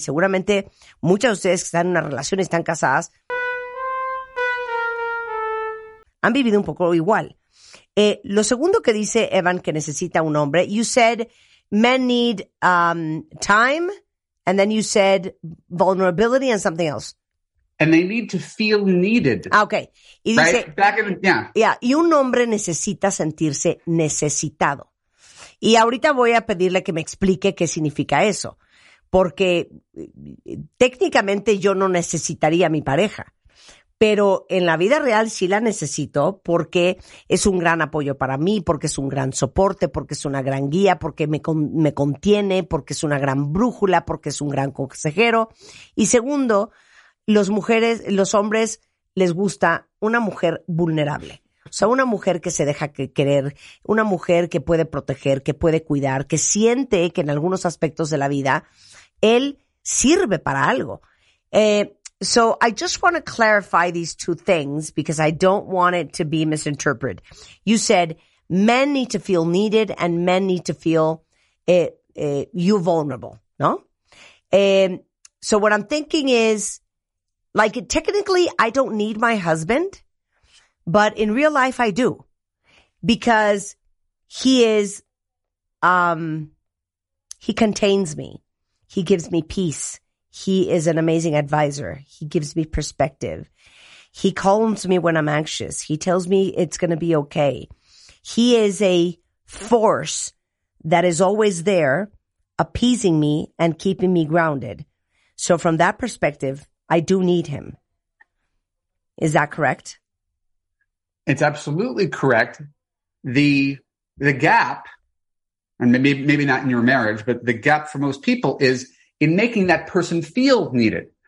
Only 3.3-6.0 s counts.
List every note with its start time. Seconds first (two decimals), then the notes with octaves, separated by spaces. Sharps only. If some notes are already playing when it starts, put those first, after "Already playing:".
Already playing: B4
3.75 C5
4.37 B4
4.67 A#4
4.97 A#4
5.27 A4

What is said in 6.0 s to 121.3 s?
han vivido un poco igual. Eh, lo segundo que dice Evan que necesita un hombre, you said men need um, time, and then you said vulnerability and something else. And they need to feel needed. Ah, ok. Y dice, right? Back in, yeah. ya, y un hombre necesita sentirse necesitado. Y ahorita voy a pedirle que me explique qué significa eso, porque eh, técnicamente yo no necesitaría a mi pareja pero en la vida real sí la necesito porque es un gran apoyo para mí, porque es un gran soporte, porque es una gran guía, porque me, con- me contiene, porque es una gran brújula, porque es un gran consejero. Y segundo, los mujeres, los hombres les gusta una mujer vulnerable. O sea, una mujer que se deja que- querer, una mujer que puede proteger, que puede cuidar, que siente que en algunos aspectos de la vida él sirve para algo. Eh, so I just want to clarify these two things because I don't want it to be misinterpreted. You said men need to feel needed and men need to feel uh, uh, you vulnerable, no? Um, so what I'm thinking is, like, technically, I don't need my husband, but in real life, I do because he is, um, he contains me. He gives me peace. He is an amazing advisor. He gives me perspective. He calms me when I'm anxious. He tells me it's going to be okay. He is a force that is always there, appeasing me and keeping me grounded. So from that perspective, I do need him. Is that correct? It's absolutely correct. The, the gap, and maybe, maybe not in your marriage, but the gap for most people is in making that person feel needed